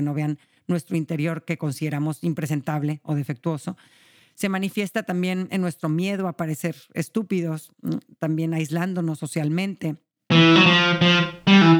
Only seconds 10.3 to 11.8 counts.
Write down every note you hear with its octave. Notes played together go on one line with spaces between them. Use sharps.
E3
F#3
F3
F3
G3
E3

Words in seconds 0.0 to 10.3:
no vean nuestro interior que consideramos impresentable o defectuoso. Se manifiesta también en nuestro miedo a parecer estúpidos, también aislándonos socialmente,